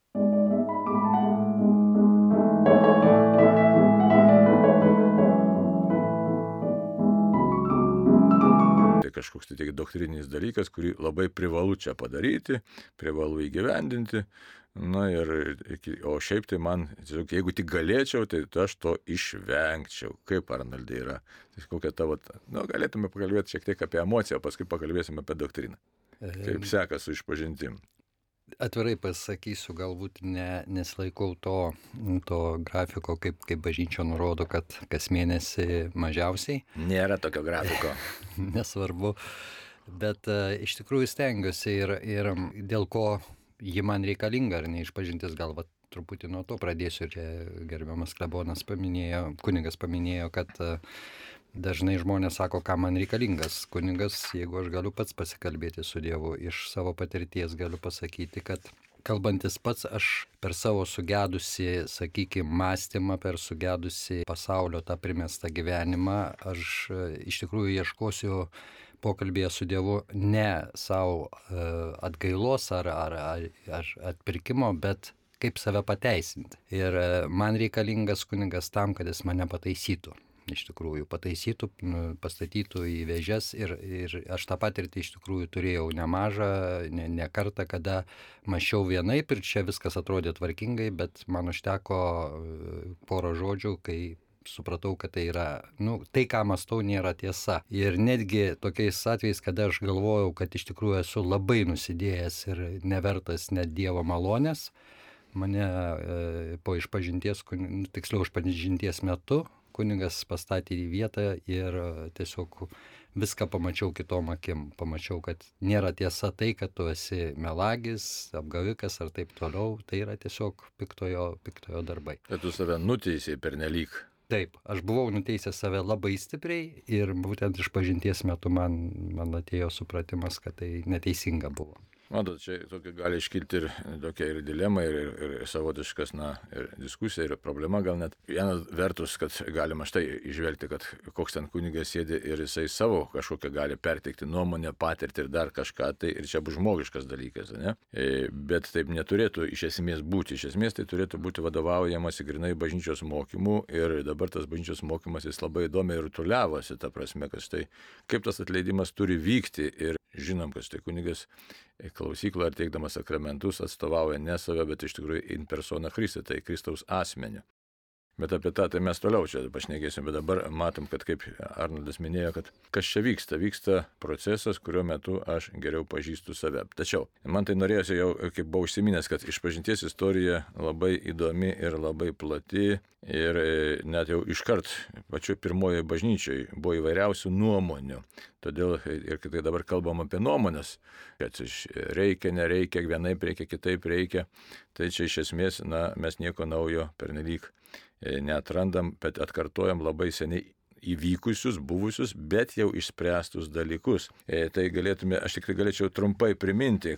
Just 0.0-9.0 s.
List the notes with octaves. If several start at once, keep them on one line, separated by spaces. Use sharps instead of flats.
G#2 G#3 D5
D5
D5
G#2 G#3 E5
B5
A2 G#3 B5 D6
A5
F#5
A2 G#3
G#2 G#3
G#2 G#3
G#2 E3 A3
G#2 E3 A3 C#5
C#5
A2 E3 A3 D5
D5
A2 E3 A3 E5
E5
A2 E3 G#3
F#5
A2 E3 G#3 E5
D5
G#2 E3 A3 B4
C#5
G#2 E3 A3 B4
B4
F#2 E3 G#3 C#5
F#2 E3 G#3
A2 E3 A3 B4
A2 E3 A3
G#2 E3 G#3 D5
G#2 E3 G#3
C#2 C#3 F#3 B5
C#6
E6
C#2 C#3 F#3 D6
F#2 C#3 E3 G#3
E6
F#2 C#3 E3 G#3 D6
C#6
G#2 E3 A3 C#6